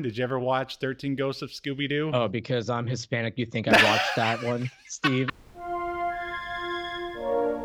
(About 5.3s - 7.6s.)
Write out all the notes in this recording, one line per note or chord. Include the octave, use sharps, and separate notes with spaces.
F4 F5 C6
F4 C6 G#6 A6
A#3 D4 A#4 C#5